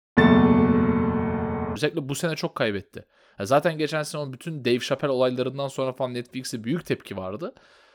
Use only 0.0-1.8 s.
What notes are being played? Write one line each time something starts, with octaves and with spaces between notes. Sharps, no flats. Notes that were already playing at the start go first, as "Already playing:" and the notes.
F#1 B1 E2 A3 A5 A6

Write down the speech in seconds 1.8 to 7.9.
Özellikle bu sene çok kaybetti. Yani zaten geçen sene o bütün Dave Chappelle olaylarından sonra falan Netflix'e büyük tepki vardı.